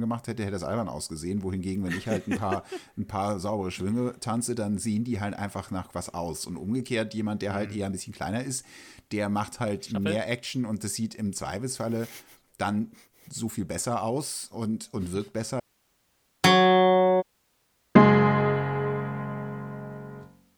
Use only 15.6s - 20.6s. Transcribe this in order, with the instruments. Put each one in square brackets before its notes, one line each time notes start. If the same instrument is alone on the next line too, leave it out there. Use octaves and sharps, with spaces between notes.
[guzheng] F#3
[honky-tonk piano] F#1 G#3 G#4 C6